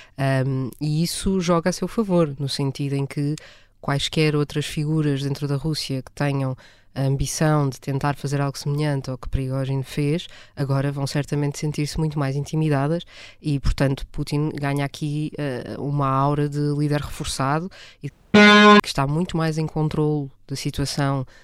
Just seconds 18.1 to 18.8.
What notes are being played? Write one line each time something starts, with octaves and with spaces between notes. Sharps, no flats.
G#3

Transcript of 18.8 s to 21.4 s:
que está muito mais em controle da situação